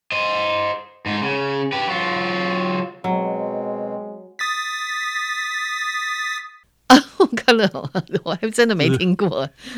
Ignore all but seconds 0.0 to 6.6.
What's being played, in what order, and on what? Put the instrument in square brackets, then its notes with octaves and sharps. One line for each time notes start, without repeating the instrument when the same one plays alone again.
[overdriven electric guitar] C5 D#5
G#2 D#4
C#3
G4 B4
F#3 F4
[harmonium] B2 C4 [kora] F#3 [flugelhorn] G#3
[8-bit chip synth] D#6 A6 B6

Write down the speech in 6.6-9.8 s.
阿布卡勒，我还真的没听过。